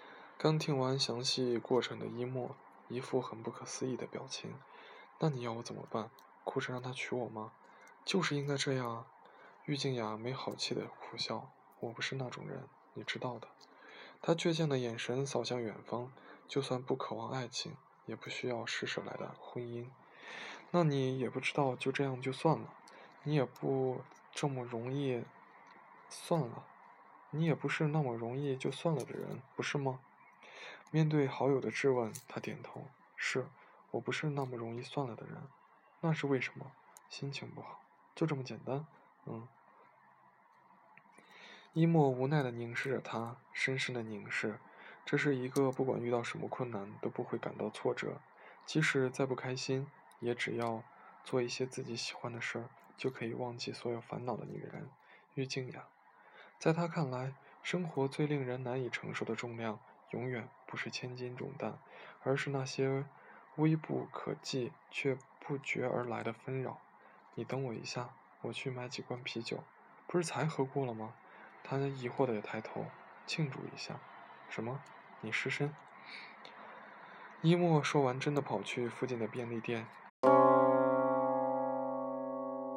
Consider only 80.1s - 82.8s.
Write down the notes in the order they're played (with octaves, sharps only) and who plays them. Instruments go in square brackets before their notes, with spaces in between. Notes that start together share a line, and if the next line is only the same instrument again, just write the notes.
[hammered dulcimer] C3 C#4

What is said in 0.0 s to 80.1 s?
刚听完详细过程的伊莫，一副很不可思议的表情。那你要我怎么办？哭着让他娶我吗？就是应该这样啊！郁静雅没好气的苦笑。我不是那种人，你知道的。他倔强的眼神扫向远方，就算不渴望爱情，也不需要施舍来的婚姻。那你也不知道，就这样就算了。你也不这么容易算了。你也不是那么容易就算了的人，不是吗？面对好友的质问，他点头：“是，我不是那么容易算了的人。那是为什么？心情不好，就这么简单。”嗯。伊莫无奈的凝视着他，深深的凝视。这是一个不管遇到什么困难都不会感到挫折，即使再不开心，也只要做一些自己喜欢的事儿，就可以忘记所有烦恼的女人——郁静雅。在他看来，生活最令人难以承受的重量，永远不是千斤重担，而是那些微不可计却不觉而来的纷扰。你等我一下，我去买几罐啤酒。不是才喝过了吗？他疑惑的抬头，庆祝一下。什么？你失身？一莫说完，真的跑去附近的便利店。